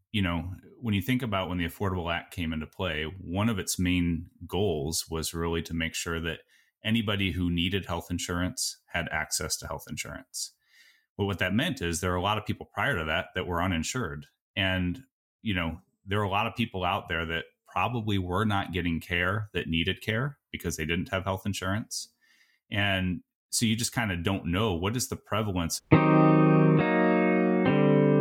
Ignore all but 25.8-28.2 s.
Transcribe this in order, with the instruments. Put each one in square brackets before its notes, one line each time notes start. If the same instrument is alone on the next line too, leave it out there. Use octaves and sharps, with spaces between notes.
[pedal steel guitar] D#3 F#3 C4 D#4 G4
F#3 A#3 D#4
D3 G3 C4